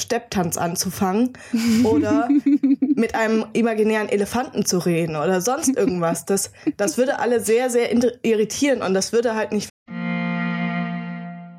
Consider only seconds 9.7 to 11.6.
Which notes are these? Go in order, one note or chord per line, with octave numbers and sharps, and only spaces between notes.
F3 A#3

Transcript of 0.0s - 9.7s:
Stepptanz anzufangen oder mit einem imaginären Elefanten zu reden oder sonst irgendwas. Das, das würde alle sehr, sehr irritieren und das würde halt nicht